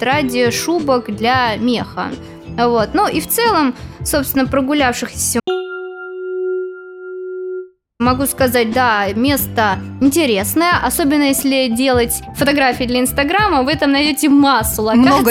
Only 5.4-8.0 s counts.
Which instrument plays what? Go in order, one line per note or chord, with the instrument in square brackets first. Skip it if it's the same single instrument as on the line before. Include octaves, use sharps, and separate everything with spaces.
[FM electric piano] F#4 F6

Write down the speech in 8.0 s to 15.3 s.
могу сказать, да, место интересное, особенно если делать фотографии для Инстаграма, вы там найдете массу локаций. Много